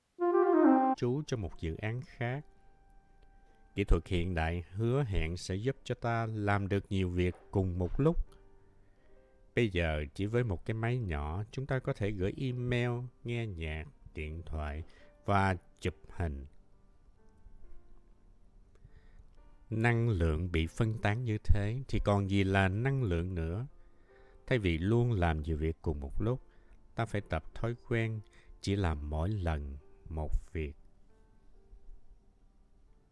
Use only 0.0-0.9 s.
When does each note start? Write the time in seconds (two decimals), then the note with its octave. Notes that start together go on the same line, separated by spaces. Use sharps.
0.21 F4
0.33 G4
0.43 F4
0.54 D#4
0.66 C4